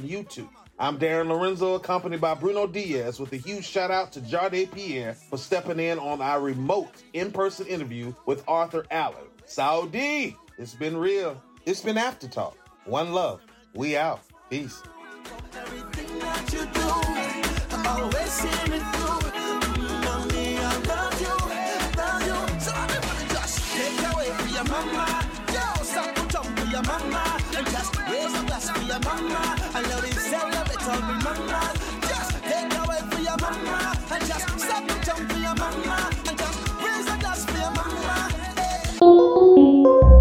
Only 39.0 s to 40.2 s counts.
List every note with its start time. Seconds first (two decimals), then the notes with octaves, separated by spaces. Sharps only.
39.02 F4
39.19 B4
39.36 F#4
39.57 C#4
39.85 C5
40.02 B1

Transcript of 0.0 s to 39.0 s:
and YouTube. I'm Darren Lorenzo, accompanied by Bruno Diaz, with a huge shout out to Jardé Pierre for stepping in on our remote in person interview with Arthur Allain. Saudi, it's been real. It's been After Talk. One love. We out. Peace. Just take away for your mama. Stop jump. And just a glass for your mama.